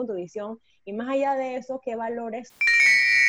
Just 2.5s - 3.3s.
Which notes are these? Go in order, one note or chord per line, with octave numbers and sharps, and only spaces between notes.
D7
A#6
D7
C#7
B6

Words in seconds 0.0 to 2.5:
con tu visión. Y más allá de eso, ¿qué valores